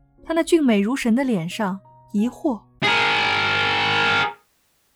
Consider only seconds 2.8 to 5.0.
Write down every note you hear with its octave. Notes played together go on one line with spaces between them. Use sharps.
G#4 A#4